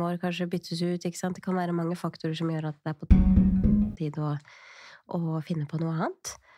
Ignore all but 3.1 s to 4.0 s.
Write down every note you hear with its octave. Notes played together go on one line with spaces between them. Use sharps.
F#3
F#3
G#3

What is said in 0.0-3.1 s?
vår kanskje byttes ut, ikke sant. Det kan være mange faktorer som gjør at det er på